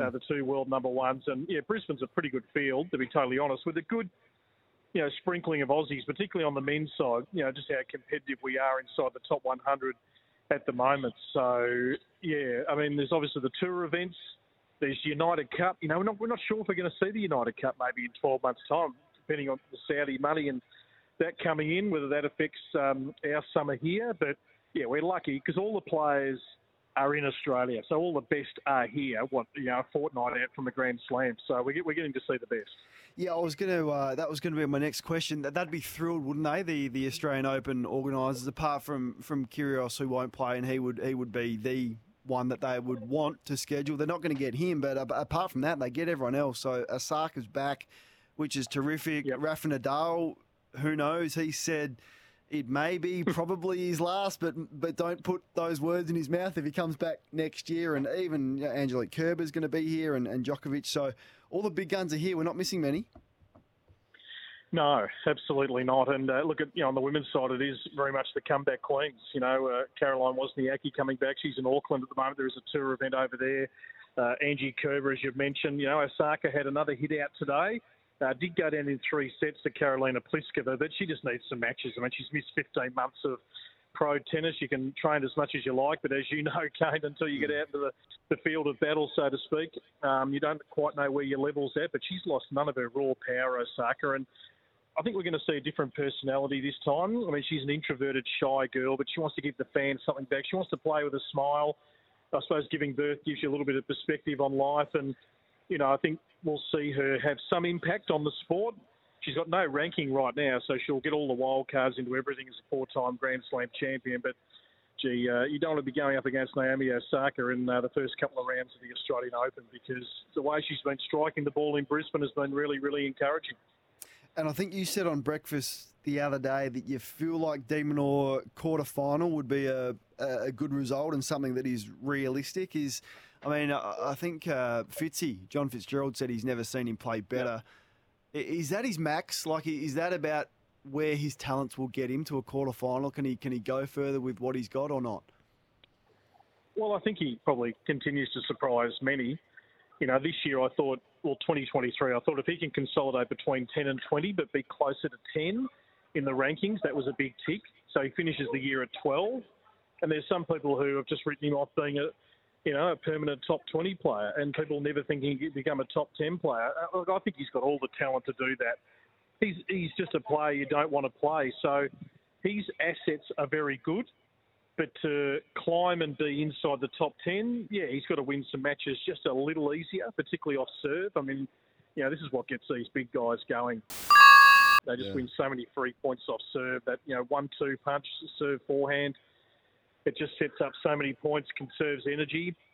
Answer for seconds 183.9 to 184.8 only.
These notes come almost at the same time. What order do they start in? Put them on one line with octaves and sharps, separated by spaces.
D6 G#6 C#6